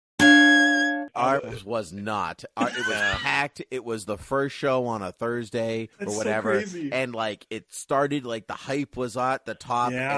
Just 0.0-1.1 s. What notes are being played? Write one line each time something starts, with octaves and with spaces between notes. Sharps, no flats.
D4 C#5 F5 G#6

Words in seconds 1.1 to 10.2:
Ours uh, was not. Our, it was packed. It was the first show on a Thursday That's or so whatever, crazy. and like it started, like the hype was at the top, Yeah.